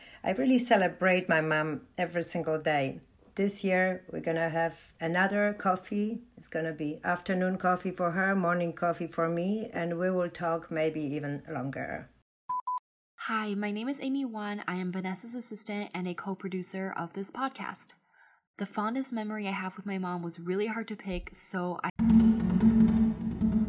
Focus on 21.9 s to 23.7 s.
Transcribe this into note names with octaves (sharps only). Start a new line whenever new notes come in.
A#3
A3
G3
F3
G3
A3
G#3
G#3
A3
G#3
A3
A#3
A3
G#3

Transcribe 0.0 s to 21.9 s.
I really celebrate my mom every single day. This year, we're gonna have another coffee. It's gonna be afternoon coffee for her, morning coffee for me, and we will talk maybe even longer. Hi, my name is Amy Wan. I am Vanessa's assistant and a co producer of this podcast. The fondest memory I have with my mom was really hard to pick, so I